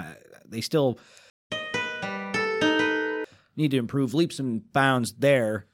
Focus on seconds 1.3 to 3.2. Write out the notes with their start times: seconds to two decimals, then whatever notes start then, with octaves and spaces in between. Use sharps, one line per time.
1.52 D#5
1.74 B4
2.02 G3
2.34 A4
2.61 D#4
2.79 B4